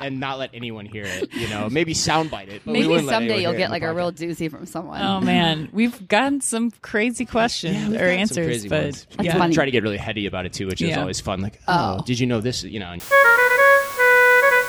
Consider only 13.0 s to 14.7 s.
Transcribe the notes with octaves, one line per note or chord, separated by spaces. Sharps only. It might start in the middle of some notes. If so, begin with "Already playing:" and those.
C#5
A#4
B4
B4
C#5
B4
C#5
B4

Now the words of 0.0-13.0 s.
and not let anyone hear it. You know, maybe soundbite it. But Maybe wouldn't someday you'll get like a real doozy from someone. Oh man, we've gotten some crazy questions Yeah, or answers, crazy but ones. That's yeah. funny. Try to get really heady about it too, which is always fun. Like, oh, Oh. did you know this? You know, and